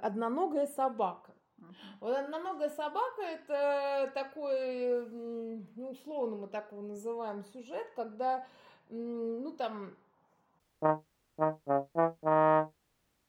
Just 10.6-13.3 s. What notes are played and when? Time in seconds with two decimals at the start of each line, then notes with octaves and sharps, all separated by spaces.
10.83 D#3
11.39 D#3
11.68 C#3
11.97 E3
12.25 D#3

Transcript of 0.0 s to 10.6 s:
одноногая собака. Вот одноногая собака это такой, ну, условно мы так его называем, сюжет, когда, ну, там